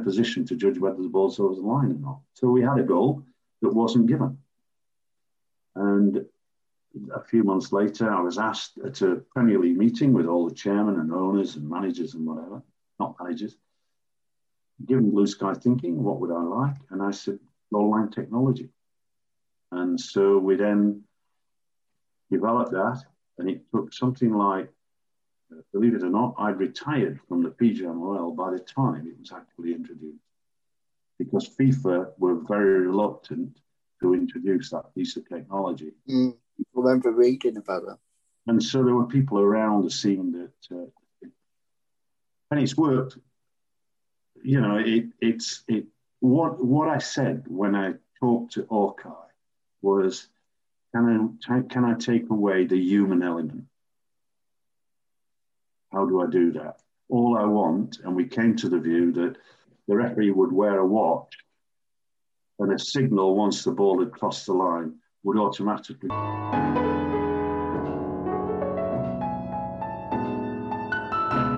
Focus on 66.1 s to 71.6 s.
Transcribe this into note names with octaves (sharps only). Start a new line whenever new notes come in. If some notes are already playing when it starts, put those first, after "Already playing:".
Already playing: G#1 G#2 A3 A5 B5 C#6
E2 D3 G#3 B3 G#5
B4
A4
G#4
F#1 F#2 D3 F#3 A3
F#4
G#4
A4
C#5
E5
C#2 B2 F#3 B3 E5
G#5
G#5
A5
B1 A2 G#3 B3 A5
A5
F#6
E6
C#2 B2 G#3 B3 E6